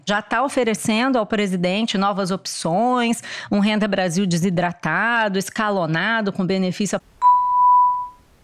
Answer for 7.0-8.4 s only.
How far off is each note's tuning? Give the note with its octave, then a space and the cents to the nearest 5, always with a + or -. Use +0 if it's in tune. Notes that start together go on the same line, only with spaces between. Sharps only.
B5 +5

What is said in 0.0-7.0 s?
Já está oferecendo ao presidente novas opções, um Renda Brasil desidratado, escalonado, com benefício a